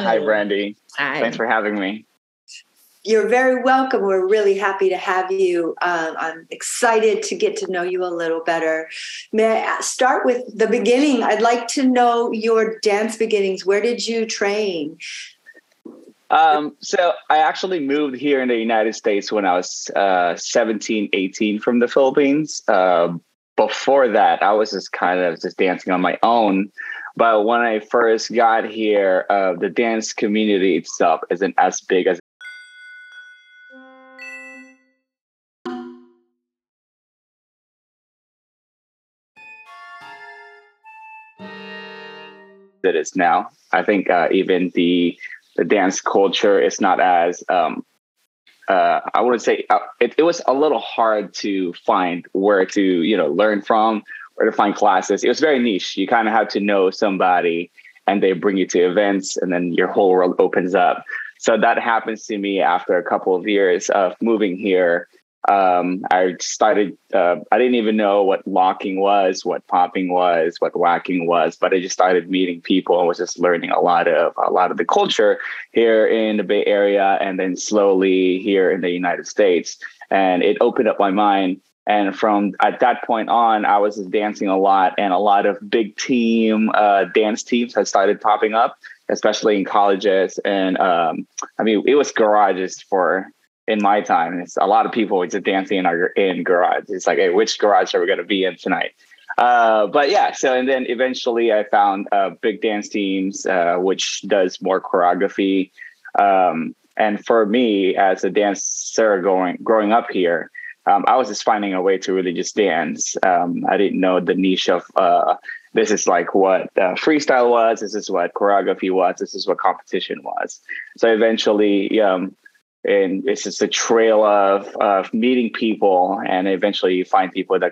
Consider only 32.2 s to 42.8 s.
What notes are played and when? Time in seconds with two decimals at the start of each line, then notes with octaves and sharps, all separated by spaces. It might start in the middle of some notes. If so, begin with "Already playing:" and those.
32.41 F#6 C7
33.12 F#6
33.72 C4
34.19 B6 E7
35.66 B3 F4
39.37 A5 D#7
39.66 F5 C#6 A6
40.01 G#4 A5 A#5
40.84 A5
41.39 D#3 G3 A4 D#5 A#5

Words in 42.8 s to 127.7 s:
it is now. I think uh, even the the dance culture is not as um, uh, I wouldn't say uh, it, it was a little hard to find where to you know learn from, where to find classes. It was very niche. You kind of had to know somebody, and they bring you to events, and then your whole world opens up. So that happens to me after a couple of years of moving here um, I started, uh, I didn't even know what locking was, what popping was, what whacking was, but I just started meeting people and was just learning a lot of, a lot of the culture here in the Bay Area and then slowly here in the United States. And it opened up my mind. And from at that point on, I was dancing a lot and a lot of big team uh, dance teams had started popping up, especially in colleges. And um, I mean, it was garages for in my time. It's a lot of people just dancing in our in garage. It's like, hey, which garage are we going to be in tonight? Uh, but yeah, so and then eventually I found uh, big dance teams, uh, which does more choreography. Um, and for me, as a dancer going growing up here, um, I was just finding a way to really just dance. Um, I didn't know the niche of uh, this is like what uh, freestyle was. This is what choreography was. This is what competition was. So eventually, um, and it's just a trail of of meeting people and eventually you find people that